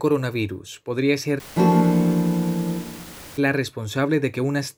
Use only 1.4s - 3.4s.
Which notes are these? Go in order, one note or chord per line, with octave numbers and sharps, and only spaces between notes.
E3 F3 A3 A#3 D4 F#4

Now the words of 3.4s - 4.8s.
la responsable de que unas